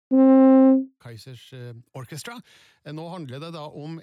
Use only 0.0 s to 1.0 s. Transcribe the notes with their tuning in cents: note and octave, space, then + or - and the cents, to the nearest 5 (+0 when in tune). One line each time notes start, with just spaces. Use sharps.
C4 +20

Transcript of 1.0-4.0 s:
Kaizers eh, Orchestra. Eh, Nå handler det da om